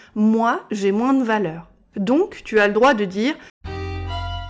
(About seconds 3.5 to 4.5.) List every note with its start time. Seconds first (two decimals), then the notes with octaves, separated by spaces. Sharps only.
3.64 F1 F2 D#4 G4
4.07 F5 B5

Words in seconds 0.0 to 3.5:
Moi, j'ai moins de valeur. Donc, tu as le droit de dire